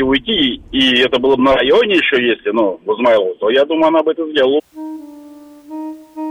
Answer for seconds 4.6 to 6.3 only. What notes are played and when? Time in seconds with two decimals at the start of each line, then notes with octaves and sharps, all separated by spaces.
4.75 D#4
4.98 D4
5.69 D#4
6.16 D#4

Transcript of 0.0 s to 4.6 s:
уйти, и это было бы на районе еще, если, ну, в Измайлово, то я думаю, она бы это сделала